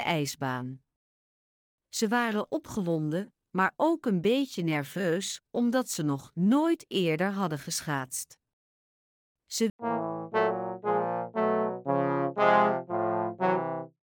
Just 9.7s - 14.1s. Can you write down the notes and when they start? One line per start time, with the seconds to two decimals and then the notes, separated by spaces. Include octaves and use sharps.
9.82 A2 E3 A#3
10.33 A#2 F#3 A3
10.84 A#2 F3 G#3
11.36 B2 F#3 A3
11.86 C#3 F3
12.37 C3 F3 G#3
12.89 A2 F3
13.40 C3 E3 F#3